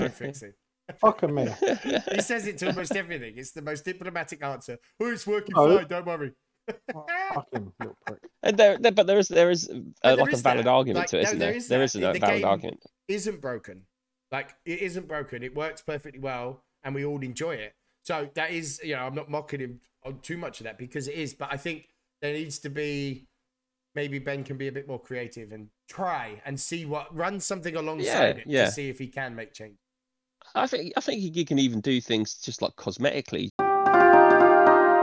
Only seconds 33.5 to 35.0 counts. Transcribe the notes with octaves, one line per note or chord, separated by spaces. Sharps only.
G4
G4
F4
G4
D#4
G4
F4
D#4